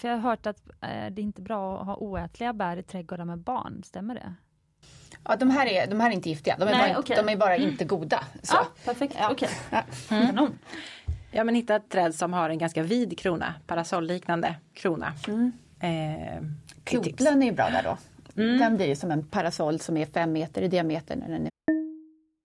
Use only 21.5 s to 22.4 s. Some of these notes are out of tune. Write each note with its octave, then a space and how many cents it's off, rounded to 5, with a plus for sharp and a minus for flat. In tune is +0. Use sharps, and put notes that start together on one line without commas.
D#4 +25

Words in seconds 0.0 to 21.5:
För jag har hört att eh, det är inte bra att ha oätliga bär i trädgårdar med barn, stämmer det? Ja, de här är, de här är inte giftiga, de är, Nej, bara, okej. de är bara inte goda. Så. Ja, perfekt, Ja. okej. Ja. Kanon. Ja men hitta ett träd som har en ganska vid krona. Parasollliknande krona. Mm. Eh. Klotlön är ju bra där då. Den blir ju som en parasoll som är fem meter i diameter när den är